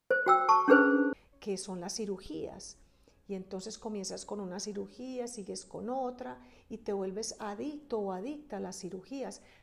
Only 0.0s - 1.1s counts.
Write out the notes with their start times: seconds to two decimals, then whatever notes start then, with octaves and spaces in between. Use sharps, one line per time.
0.11 C5
0.26 F#4 G5 E6
0.49 A5 C#6
0.68 C#4 D4 G#4 B4 C5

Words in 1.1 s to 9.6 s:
que son las cirugías. Y entonces comienzas con una cirugía, sigues con otra y te vuelves adicto o adicta a las cirugías